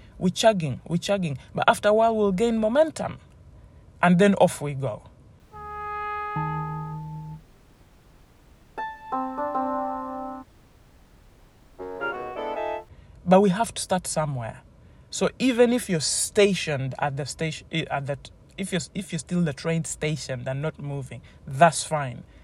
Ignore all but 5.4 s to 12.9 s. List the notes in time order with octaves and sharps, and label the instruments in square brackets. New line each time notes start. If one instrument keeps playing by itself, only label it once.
[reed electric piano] D2 [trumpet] G#4
[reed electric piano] D2 D#3 A5
[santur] A5
C4
D4
C4
[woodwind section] F#2
C#3 G3 F4 A#4 F6
C#2 B2 D#3 F#4
G#3 B3 D4 E4 A4
D#4 F4 A4 E5 G#5 A5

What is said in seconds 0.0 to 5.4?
We're chugging, we're chugging. But after a while, we'll gain momentum and then off we go.